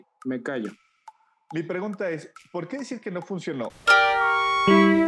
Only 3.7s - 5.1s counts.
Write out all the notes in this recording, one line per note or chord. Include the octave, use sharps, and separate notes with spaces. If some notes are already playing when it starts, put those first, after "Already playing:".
G4 A#4 D5
C#6
G3 E4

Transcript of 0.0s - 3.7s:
me callo. Mi pregunta es, ¿por qué decir que no funcionó?